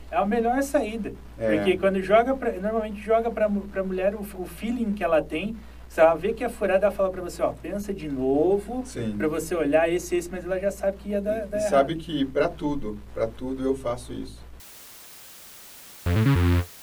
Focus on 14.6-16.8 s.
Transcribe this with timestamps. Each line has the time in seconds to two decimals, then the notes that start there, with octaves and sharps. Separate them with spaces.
16.06 F2
16.16 A2
16.26 C#3
16.35 F2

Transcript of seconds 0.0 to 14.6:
É a melhor saída. É. Porque quando joga, pra, normalmente joga pra, mu- pra mulher o, o feeling que ela tem, se ela vê que é furada, ela fala pra você, ó, pensa de novo, pra você olhar esse, esse, mas ela já sabe que ia dar, dar E errado. sabe que para tudo, para tudo eu faço isso.